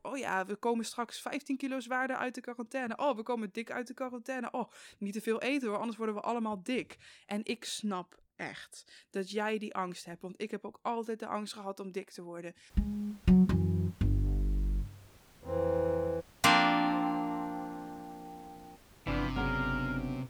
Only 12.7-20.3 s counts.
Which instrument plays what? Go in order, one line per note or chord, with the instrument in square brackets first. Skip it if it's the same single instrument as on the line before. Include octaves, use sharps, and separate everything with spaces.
[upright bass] G#3
F#3
F#2 E3
G1
[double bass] F2 C4 [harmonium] E3
[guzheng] F3 A#3 C4 D4
[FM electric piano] G1 D4 [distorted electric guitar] C3 [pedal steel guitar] E3 F3 B3
[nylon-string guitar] C#3 F#3 B3 [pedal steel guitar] A#4